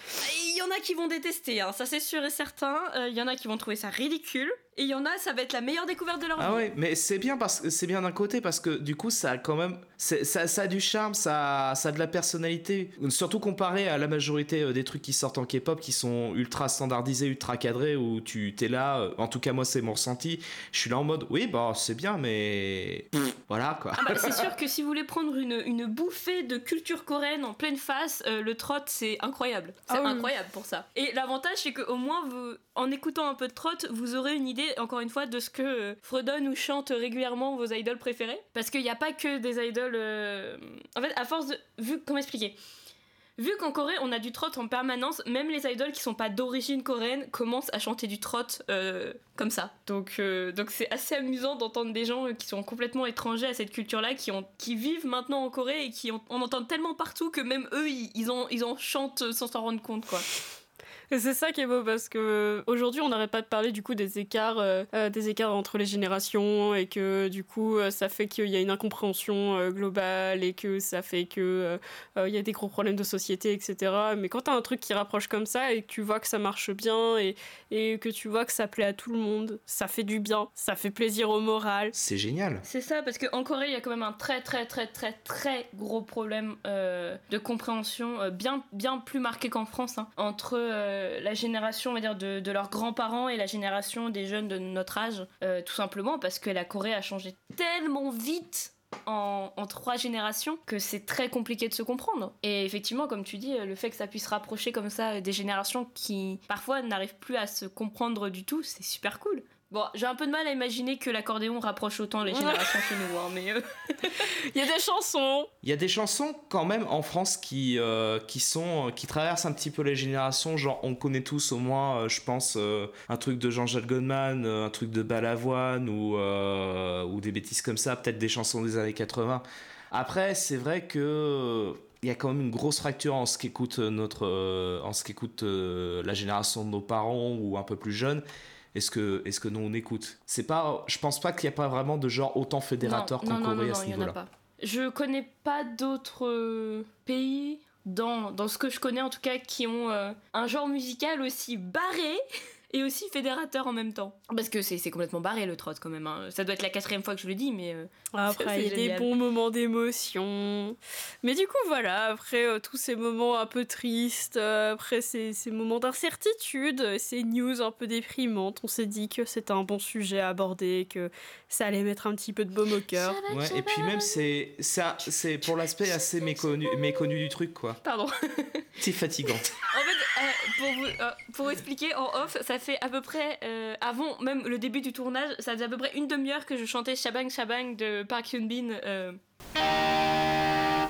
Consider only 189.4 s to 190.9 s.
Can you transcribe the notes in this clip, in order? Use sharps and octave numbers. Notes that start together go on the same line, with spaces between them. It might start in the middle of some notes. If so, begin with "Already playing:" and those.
D#4 G4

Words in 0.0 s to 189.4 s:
Il y en a qui vont détester, hein, ça c'est sûr et certain. Euh, Il y en a qui vont trouver ça ridicule. Et il y en a, ça va être la meilleure découverte de leur vie. Ah ouais, mais c'est bien parce que c'est bien d'un côté parce que du coup ça a quand même c'est- ça, ça a du charme, ça, a- ça a de la personnalité. Surtout comparé à la majorité euh, des trucs qui sortent en K-pop qui sont ultra standardisés, ultra cadrés où tu t'es là. euh, En tout cas moi c'est mon ressenti. Je suis là en mode oui bah c'est bien mais pff, voilà quoi. Ah bah, c'est sûr que si vous voulez prendre une, une bouffée de culture coréenne en pleine face, euh, le trot c'est incroyable. C'est Ah oui. incroyable pour ça. Et l'avantage c'est qu'au moins vous, en écoutant un peu de trot, vous aurez une idée encore une fois de ce que fredonnent ou chantent régulièrement vos idoles préférés. Parce qu'il n'y a pas que des idoles. euh, En fait, à force de. Vu comment expliquer? Vu qu'en Corée on a du trot en permanence, même les idoles qui sont pas d'origine coréenne commencent à chanter du trot euh, comme ça. Donc euh, donc c'est assez amusant d'entendre des gens qui sont complètement étrangers à cette culture-là, qui qui vivent maintenant en Corée et qui ont- on entend tellement partout que même eux ils, ils en ils en chantent sans s'en rendre compte quoi. Et c'est ça qui est beau parce que aujourd'hui on n'arrête pas de parler du coup des écarts, euh, euh, des écarts entre les générations et que du coup euh, ça fait qu'il y a une incompréhension euh, globale et que ça fait que euh, euh, il y a des gros problèmes de société etc. Mais quand t'as un truc qui rapproche comme ça et que tu vois que ça marche bien et, et que tu vois que ça plaît à tout le monde, ça fait du bien, ça fait plaisir au moral. C'est génial. C'est ça, parce qu'en Corée, il y a quand même un très très très très très gros problème euh, de compréhension, euh, bien, bien plus marqué qu'en France, hein, entre euh, la génération, on va dire, de, leurs grands-parents et la génération des jeunes de notre âge, euh, tout simplement parce que la Corée a changé tellement vite en, en trois générations que c'est très compliqué de se comprendre. Et effectivement, comme tu dis, le fait que ça puisse rapprocher comme ça des générations qui parfois n'arrivent plus à se comprendre du tout, c'est super cool. Bon, j'ai un peu de mal à imaginer que l'accordéon rapproche autant les générations chez nous, hein, mais euh, Il y a des chansons. Il y a des chansons quand même en France qui, euh, qui sont qui traversent un petit peu les générations. Genre, on connaît tous au moins, euh, je pense, euh, un truc de Jean-Jacques Goldman, euh, un truc de Balavoine ou, euh, ou des bêtises comme ça, peut-être des chansons des années 80. Après, c'est vrai que euh, il y a quand même une grosse fracture en ce qu'écoute notre, euh, en ce qu'écoute euh, la génération de nos parents ou un peu plus jeunes. Est-ce que, est-ce que nous on écoute? C'est pas, je pense pas qu'il y a pas vraiment de genre autant fédérateur qu'en Corée à ce niveau-là. Je connais pas d'autres euh, pays dans, dans ce que je connais en tout cas qui ont euh, un genre musical aussi barré et aussi fédérateur en même temps. Parce que c'est c'est complètement barré le trot quand même. hein. Ça doit être la quatrième fois que je le dis, mais euh, Après, il y a des bons moments d'émotion. Mais du coup, voilà, après euh, tous ces moments un peu tristes, euh, après ces, ces moments d'incertitude, ces news un peu déprimantes, on s'est dit que c'était un bon sujet à aborder, que ça allait mettre un petit peu de baume au cœur. Ouais, et puis même c'est pour l'aspect assez méconnu méconnu du truc quoi. pardon. C'est fatigant. En fait, euh, pour, vous, euh, pour expliquer en off, ça fait à peu près, euh, avant même le début du tournage, ça faisait à peu près une demi-heure que je chantais Shabang Shabang de Park Hyun Bin euh,